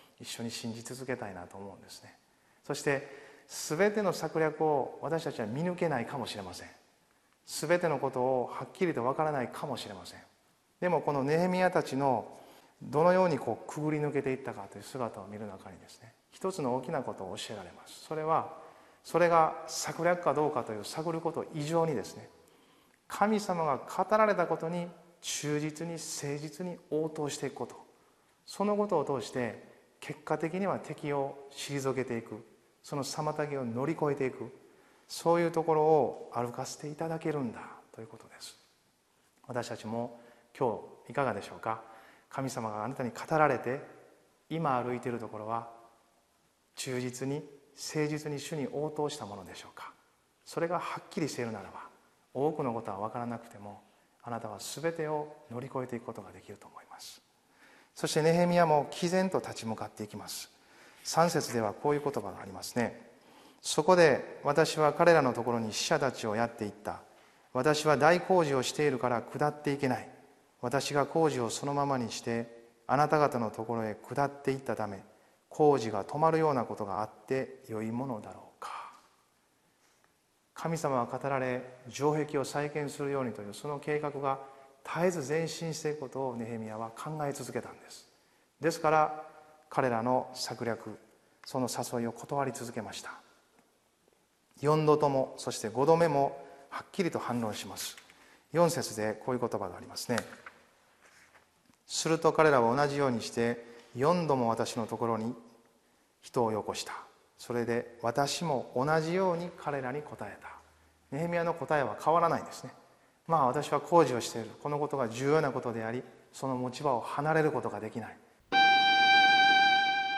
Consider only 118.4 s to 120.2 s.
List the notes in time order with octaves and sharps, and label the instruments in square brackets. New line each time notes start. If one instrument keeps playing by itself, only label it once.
[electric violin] G5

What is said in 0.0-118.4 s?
一緒に信じ続けたいなと思うんですね。そして全ての策略を私たちは見抜けないかもしれません。全てのことをはっきりとわからないかもしれません。でもこのネヘミヤたちのどのようにこうくぐり抜けていったかという姿を見る中にですね一つの大きなことを教えられます。それはそれが策略かどうかという探ること以上にですね神様が語られたことに忠実に誠実に応答していくこと。そのことを通して結果的には敵を退けていく。その妨げを乗り越えていく。そういうところを歩かせていただけるんだということです。私たちも今日いかがでしょうか？神様があなたに語られて今歩いているところは忠実に誠実に主に応答したものでしょうか？それがはっきりしているならば多くのことは分からなくてもあなたは全てを乗り越えていくことができると思います。そしてネヘミヤも毅然と立ち向かっていきます。3節ではこういう言葉がありますね。そこで私は彼らのところに死者たちをやっていった。私は大工事をしているから下っていけない。私が工事をそのままにしてあなた方のところへ下っていったため工事が止まるようなことがあってよいものだろうか。神様は語られ城壁を再建するようにというその計画が絶えず前進していくことをネヘミヤは考え続けたんです。ですから彼らの策略その誘いを断り続けました。4度ともそして5度目もはっきりと反論します。4節でこういう言葉がありますね。すると彼らは同じようにして4度も私のところに 人をよこした。それで私も同じように彼らに答えた。ネヘミヤの答えは変わらないんですね。まあ私は工事をしている。このことが重要なことでありその持ち場を離れることができない。